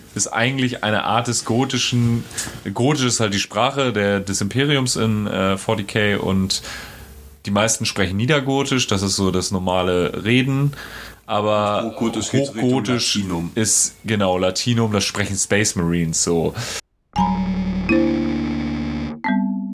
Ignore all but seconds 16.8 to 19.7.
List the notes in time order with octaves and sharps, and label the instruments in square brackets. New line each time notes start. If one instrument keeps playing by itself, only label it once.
[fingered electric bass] D1 F#3 G3 [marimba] G#5 A#5 B5
[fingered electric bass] D2 A#3 D4 [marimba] E4 C5
[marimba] G3 B3 C4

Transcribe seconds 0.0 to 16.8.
ist eigentlich eine Art des gotischen. Gotisch ist halt die Sprache der, des Imperiums in äh, 40k und die meisten sprechen Niedergotisch. Das ist so das normale Reden. Aber Hochgotisch Hochgotisch ist genau Latinum, das sprechen Space Marines so.